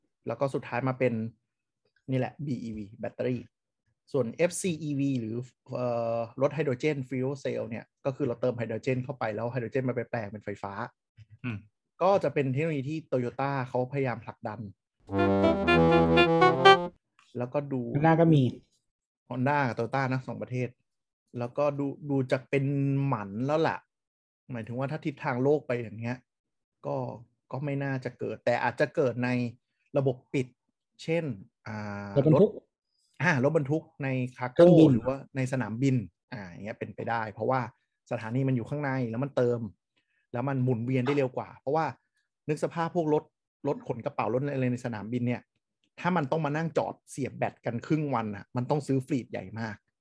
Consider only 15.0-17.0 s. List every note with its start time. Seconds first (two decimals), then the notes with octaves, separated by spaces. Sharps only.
15.10 G2
15.19 F4
15.26 G3
15.42 E2 E4
15.59 E2
15.68 F4
15.75 E3
15.91 E2 F4
16.08 E3
16.17 F4
16.24 E3
16.40 C3 F#4
16.57 F3
16.65 G4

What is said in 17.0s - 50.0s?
แล้วก็ดูหน้าก็มีฮอนด้ากับโตโยต้านะสองประเทศแล้วก็ดูดูจะเป็นหมันแล้วล่ะหมายถึงว่าถ้าทิศทางโลกไปอย่างเงี้ยก็ก็ไม่น่าจะเกิด แต่อาจจะเกิดในระบบปิดเช่นอ่ารถบรรทุกอ่ารถบรรทุกในคาร์เครื่โก้องบินหรือว่าในสนามบินอ่าอย่างเงี้ยเป็นไปได้ เพราะว่าสถานีมันอยู่ข้างในแล้วมันเติมแล้วมันหมุนเวียนได้เร็วกว่า เพราะว่านึกสภาพพวกรถรถขนกระเป๋ารถอะไรในสนามบินเนี่ยถ้ามันต้องมานั่งจอดเสียบแบตกันครึ่งวันอะ มันต้องซื้อฟลีดใหญ่มาก